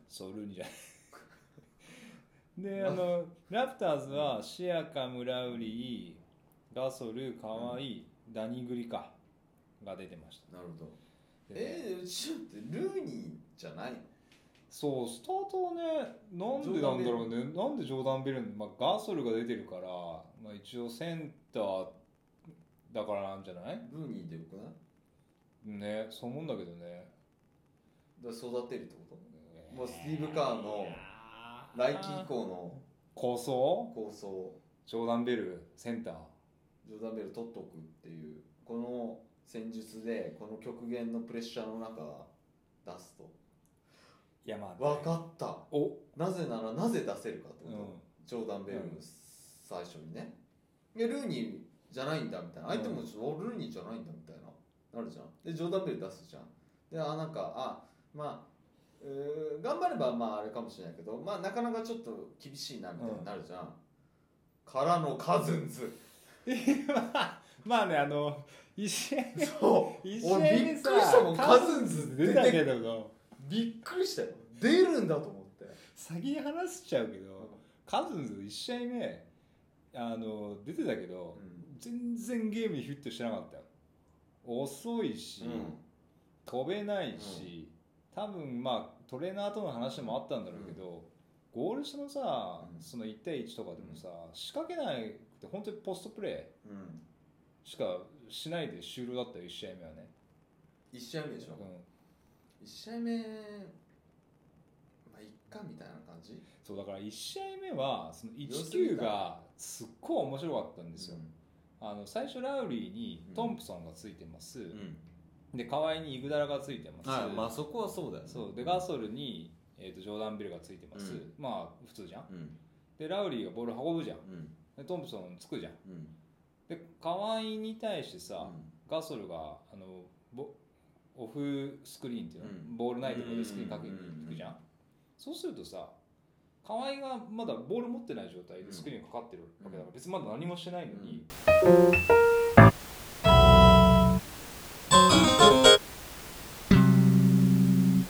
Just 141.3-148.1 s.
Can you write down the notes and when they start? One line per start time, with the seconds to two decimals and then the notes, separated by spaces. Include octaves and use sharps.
141.48 D#5
141.62 F3 F#3
141.93 E7
142.10 A#4
142.57 A1 D6
143.24 B1 E2 C3 F#3 A3 E5 B5
144.91 F#3 C5 A5
145.09 B1 C#4 E4 D#6
145.24 C4 D#4
145.39 G#3 C#4 F4 A4
145.51 C3
145.64 G#4 A#4 C5 D#5 F#5 G#5
146.71 C3 F#3 G3